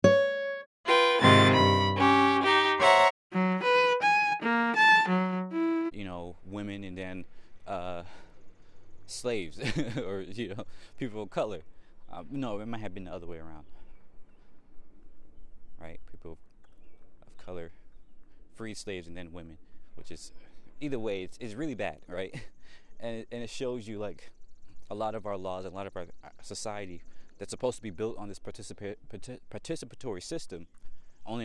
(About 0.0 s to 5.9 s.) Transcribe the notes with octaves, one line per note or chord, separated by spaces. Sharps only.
C#5
F4 B4 G5
G#2 C3 D#3 C4 F4 A6
G2 B5
C#4 G4
D#4 G4
C5 C#5 E5 F#5 A#5
F#3
B4
G#5
A#3
A5
F#3
E4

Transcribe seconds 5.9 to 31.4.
you know, women, and then uh, slaves, or, you know, people of color. Uh, no, it might have been the other way around. Right? People of color, freed slaves, and then women, which is either way, it's, it's really bad, right? And it, and it shows you like a lot of our laws, a lot of our uh, society that's supposed to be built on this participa- participatory system only